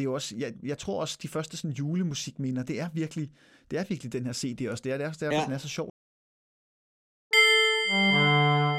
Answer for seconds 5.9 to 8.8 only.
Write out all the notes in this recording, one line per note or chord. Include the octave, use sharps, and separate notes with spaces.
A4 C7 G7
G3
D3